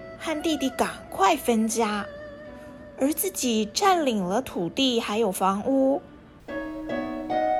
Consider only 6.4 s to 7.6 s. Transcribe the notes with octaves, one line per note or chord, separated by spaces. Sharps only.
D#4 C#5 E5
B3 C#5 E5
D#3 D#5 F#5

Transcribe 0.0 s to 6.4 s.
和弟弟赶快分家，而自己占领了土地还有房屋，